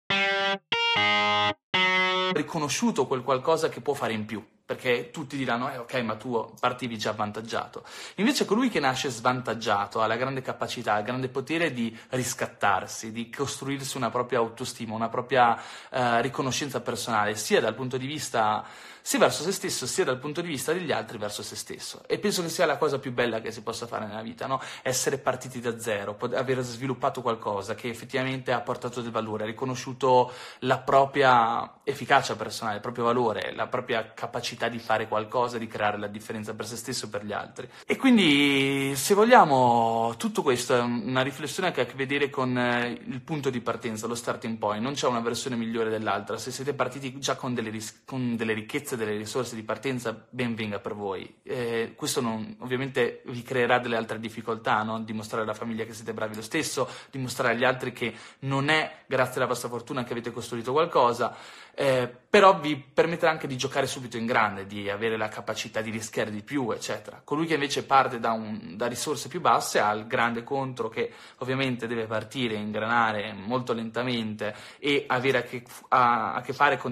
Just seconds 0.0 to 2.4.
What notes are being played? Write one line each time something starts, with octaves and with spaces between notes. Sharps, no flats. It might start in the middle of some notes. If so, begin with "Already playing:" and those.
G3
A#4
D#4 G#4
F#3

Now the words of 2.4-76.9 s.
riconosciuto quel qualcosa che può fare in più perché tutti diranno, eh, ok, ma tu partivi già avvantaggiato. Invece colui che nasce svantaggiato ha la grande capacità, il grande potere di riscattarsi, di costruirsi una propria autostima, una propria eh, riconoscenza personale, sia dal punto di vista sia verso se stesso, sia dal punto di vista degli altri verso se stesso. E penso che sia la cosa più bella che si possa fare nella vita, no? Essere partiti da zero, aver sviluppato qualcosa che effettivamente ha portato del valore, ha riconosciuto la propria efficacia personale, il proprio valore, la propria capacità di fare qualcosa, di creare la differenza per se stesso e per gli altri. E quindi, se vogliamo, tutto questo è una riflessione che ha a che vedere con eh, il punto di partenza, lo starting point. Non c'è una versione migliore dell'altra. Se siete partiti già con delle, ris- con delle ricchezze delle risorse di partenza ben venga per voi. Eh, questo non, ovviamente vi creerà delle altre difficoltà, no? dimostrare alla famiglia che siete bravi lo stesso, dimostrare agli altri che non è grazie alla vostra fortuna che avete costruito qualcosa. Eh, però vi permetterà anche di giocare subito in grande, di avere la capacità di rischiare di più, eccetera. Colui che invece parte da, un, da risorse più basse ha il grande contro che ovviamente deve partire, ingranare molto lentamente e avere a che, a, a che fare con